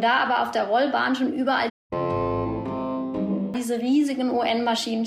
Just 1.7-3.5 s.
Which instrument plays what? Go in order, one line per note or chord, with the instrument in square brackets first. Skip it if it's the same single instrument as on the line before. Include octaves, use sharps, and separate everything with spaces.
[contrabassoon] F2 [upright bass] C#3
[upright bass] G#1 E3
[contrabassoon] A2
[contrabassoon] C3 [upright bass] F3 G#3
[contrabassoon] G#2 [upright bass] F#3 G3
[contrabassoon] E2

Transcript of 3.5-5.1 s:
diese riesigen UN-Maschinen